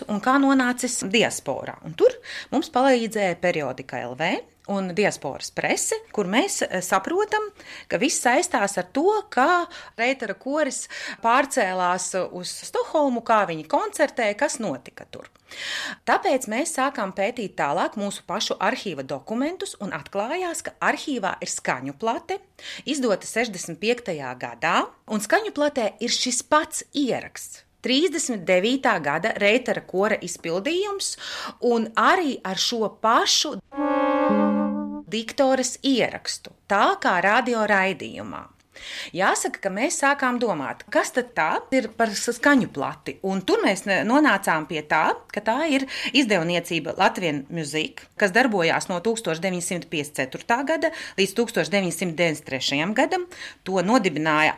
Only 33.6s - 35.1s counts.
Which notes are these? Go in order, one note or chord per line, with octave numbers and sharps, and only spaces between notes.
C#4 D4 C5
G#3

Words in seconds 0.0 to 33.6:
un kā nonācis diasporā. Un tur mums palīdzēja periodika LV un diasporas prese, kur mēs eh, saprotam, ka viss saistās ar to, kā Reitera koris pārcēlās uz Stokholmu, kā viņi koncertēja, kas notika tur. Tāpēc mēs sākām pētīt tālāk mūsu pašu arhīva dokumentus, un atklājās, ka arhīvā ir skaņu plate, izdota 65. gadā, un skaņu platē ir šis pats ieraksts. 39. gada Reitera kora izpildījums, un arī ar šo pašu